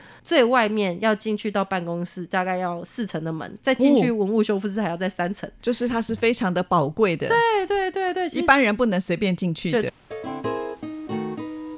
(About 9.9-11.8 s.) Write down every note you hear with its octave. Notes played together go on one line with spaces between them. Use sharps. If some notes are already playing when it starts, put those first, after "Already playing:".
A4 C#5 D#5 F5
D3 C4 C#4 E4
C4 E4 G#4 A#4 C5
D#4
D#3 A3 F#4
D#4 B4